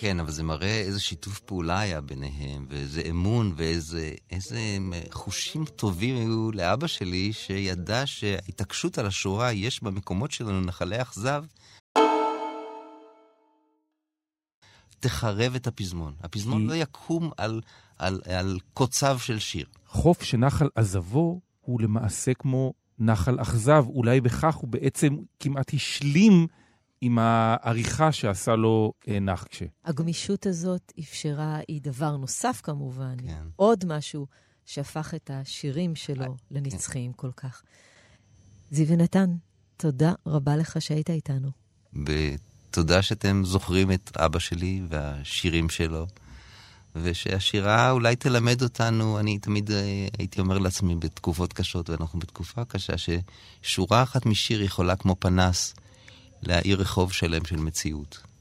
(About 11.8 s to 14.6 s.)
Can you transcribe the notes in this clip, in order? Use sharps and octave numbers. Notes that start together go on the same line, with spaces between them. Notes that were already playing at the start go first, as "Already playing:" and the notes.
D#4 A4 E5